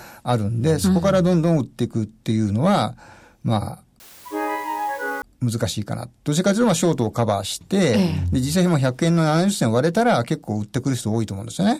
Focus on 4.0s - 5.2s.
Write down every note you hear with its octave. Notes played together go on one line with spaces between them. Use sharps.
B5
D#4 G#4 C#5 C#6
A#5
B5
A#5
G#5
C#5
C#4 G#4 B4